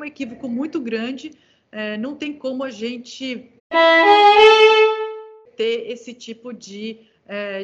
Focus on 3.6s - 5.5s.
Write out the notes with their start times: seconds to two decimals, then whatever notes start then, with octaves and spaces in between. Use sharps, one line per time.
3.73 E4
4.05 G#4
4.38 A4